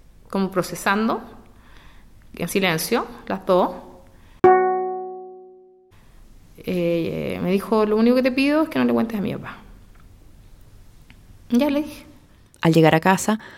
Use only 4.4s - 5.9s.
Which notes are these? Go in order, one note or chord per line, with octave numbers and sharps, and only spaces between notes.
F#4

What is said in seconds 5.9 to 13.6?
Eh, me dijo, lo único que te pido es que no le cuentes a mi papá. Ya le dije. Al llegar a casa,